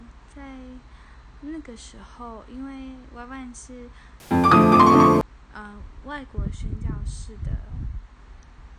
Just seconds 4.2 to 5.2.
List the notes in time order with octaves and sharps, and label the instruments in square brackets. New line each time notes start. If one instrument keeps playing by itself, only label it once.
[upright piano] F2
D6
D3 F3 A3 D#6
F2 D6
C6
C#6
D3 F3 A3
C#6